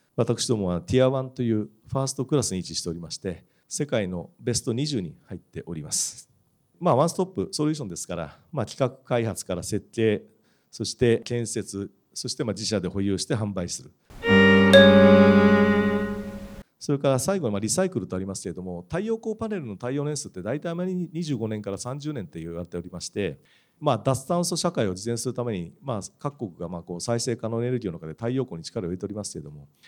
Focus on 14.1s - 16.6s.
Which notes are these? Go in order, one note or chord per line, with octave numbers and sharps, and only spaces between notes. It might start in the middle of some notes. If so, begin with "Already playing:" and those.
G2 C#4 A#4
G#3 C#5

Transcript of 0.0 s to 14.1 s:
私どもはティア1というファーストクラスに位置しておりまして、世界のベスト20に入っております。まあ、ワンストップソリューションですから、まあ、企画開発から設計、そして建設、そしてま自社で保有して販売する。